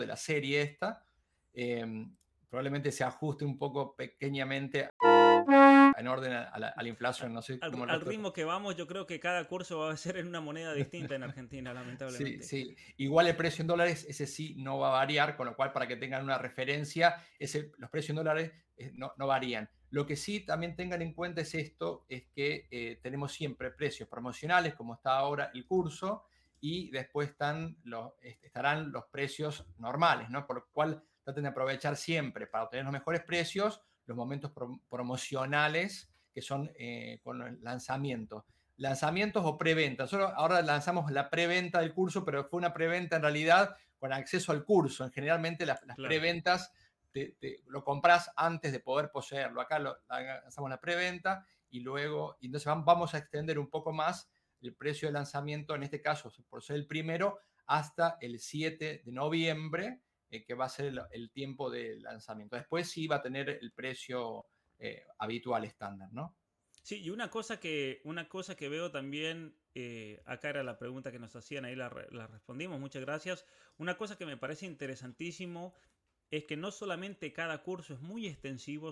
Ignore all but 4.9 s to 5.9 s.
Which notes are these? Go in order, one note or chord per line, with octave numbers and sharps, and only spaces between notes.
G#2 F4 A#4 A5 B5
C#4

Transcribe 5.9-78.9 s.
en orden a la, inflación. No sé al, al ritmo que vamos, yo creo que cada curso va a ser en una moneda distinta en Argentina, lamentablemente. Sí, sí. Igual el precio en dólares, ese sí no va a variar, con lo cual para que tengan una referencia, ese, los precios en dólares eh, no, no, varían. Lo que sí también tengan en cuenta es esto, es que eh, tenemos siempre precios promocionales, como está ahora el curso, y después están los, estarán los precios normales, ¿no? Por lo cual traten de aprovechar siempre para obtener los mejores precios los momentos promocionales que son eh, con el lanzamiento. Lanzamientos o preventa. Solo ahora lanzamos la preventa del curso, pero fue una preventa en realidad con acceso al curso. Generalmente las, preventas te, lo compras antes de poder poseerlo. Acá lo, lanzamos la preventa y luego, y entonces vamos a extender un poco más el precio de lanzamiento, en este caso por ser el primero, hasta el 7 de noviembre eh, que va a ser el, tiempo de lanzamiento. Después sí va a tener el precio eh, habitual estándar, ¿no? Sí, y una cosa que, una cosa que veo también, eh, acá era la pregunta que nos hacían, ahí la, la respondimos, muchas gracias. Una cosa que me parece interesantísimo es que no solamente cada curso es muy extensivo,